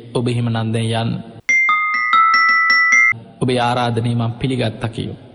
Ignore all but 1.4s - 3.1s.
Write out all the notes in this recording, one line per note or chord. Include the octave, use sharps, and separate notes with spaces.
C7
D#6
B6
E6
B6
B6
B6
C7